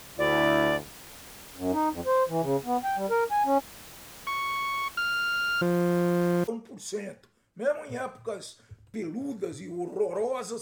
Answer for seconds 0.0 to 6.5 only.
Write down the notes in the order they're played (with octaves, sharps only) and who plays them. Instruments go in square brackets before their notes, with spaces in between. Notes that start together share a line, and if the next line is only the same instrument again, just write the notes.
[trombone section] D2 E4 [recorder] D5
[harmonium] F#2
D#4
F2
C5
E3
C#3
B3
G5
G3
A#4
G#5
C#4
[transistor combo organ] C#6
F6
F3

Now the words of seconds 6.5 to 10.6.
1%. Mesmo em épocas peludas e horrorosas,